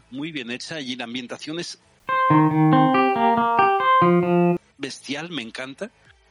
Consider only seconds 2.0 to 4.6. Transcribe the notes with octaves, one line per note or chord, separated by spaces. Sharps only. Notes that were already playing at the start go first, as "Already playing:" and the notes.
C5
D#3
D#3
C4
G4
A#3
A#3
G4
C5
F3
F3